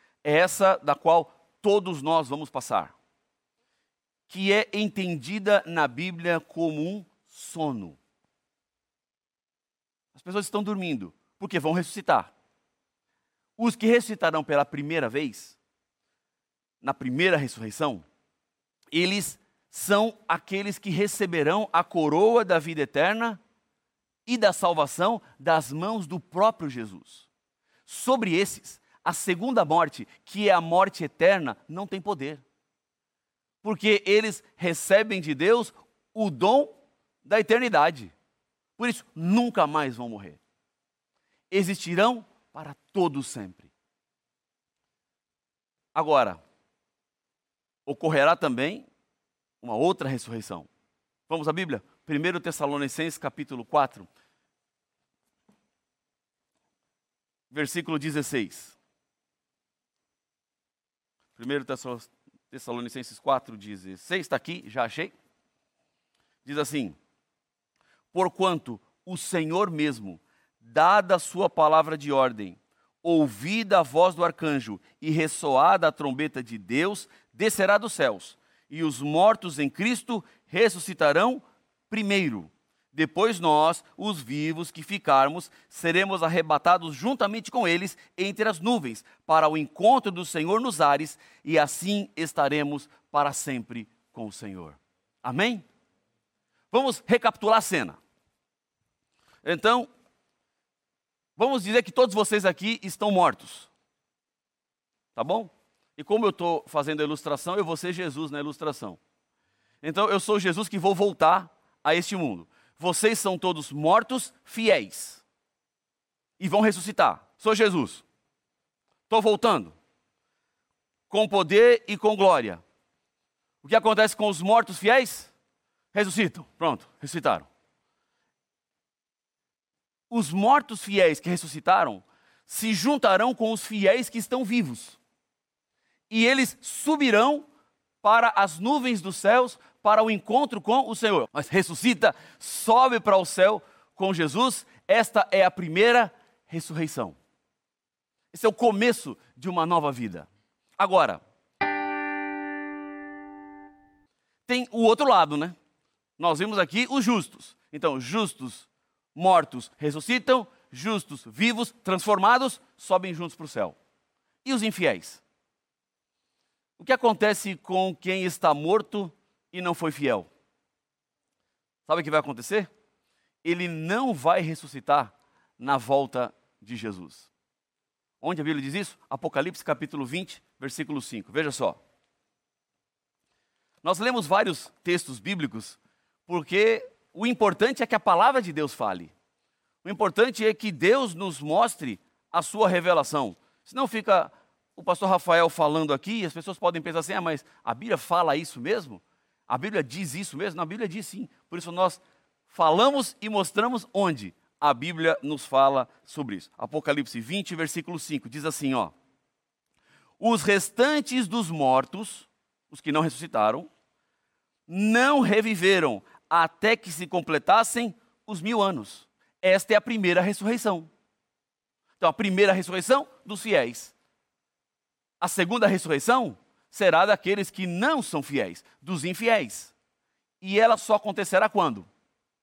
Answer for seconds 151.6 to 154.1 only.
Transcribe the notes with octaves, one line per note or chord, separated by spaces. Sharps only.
D4 G4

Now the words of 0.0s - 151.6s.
é essa da qual todos nós vamos passar, que é entendida na Bíblia como um sono. As pessoas estão dormindo porque vão ressuscitar. Os que ressuscitarão pela primeira vez, na primeira ressurreição, eles são aqueles que receberão a coroa da vida eterna e da salvação das mãos do próprio Jesus. Sobre esses, a segunda morte, que é a morte eterna, não tem poder. Porque eles recebem de Deus o dom da eternidade. Por isso, nunca mais vão morrer. Existirão para todo sempre. Agora, ocorrerá também uma outra ressurreição. Vamos à Bíblia? 1 Tessalonicenses capítulo 4, versículo 16. 1 Tessalonicenses 4, 16, está aqui, já achei. Diz assim: Porquanto o Senhor mesmo dada a sua palavra de ordem, ouvida a voz do arcanjo e ressoada a trombeta de Deus, descerá dos céus, e os mortos em Cristo ressuscitarão primeiro. Depois nós, os vivos que ficarmos, seremos arrebatados juntamente com eles entre as nuvens, para o encontro do Senhor nos ares, e assim estaremos para sempre com o Senhor. Amém? Vamos recapitular a cena. Então, Vamos dizer que todos vocês aqui estão mortos. Tá bom? E como eu estou fazendo a ilustração, eu vou ser Jesus na ilustração. Então eu sou Jesus que vou voltar a este mundo. Vocês são todos mortos, fiéis. E vão ressuscitar. Sou Jesus. Estou voltando. Com poder e com glória. O que acontece com os mortos fiéis? Ressuscitam. Pronto, ressuscitaram os mortos fiéis que ressuscitaram se juntarão com os fiéis que estão vivos. E eles subirão para as nuvens dos céus para o encontro com o Senhor. Mas ressuscita, sobe para o céu com Jesus. Esta é a primeira ressurreição. Esse é o começo de uma nova vida. Agora,